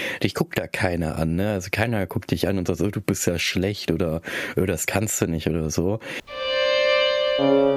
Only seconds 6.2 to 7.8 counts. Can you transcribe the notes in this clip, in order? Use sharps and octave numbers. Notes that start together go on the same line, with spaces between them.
C5 D5
C#3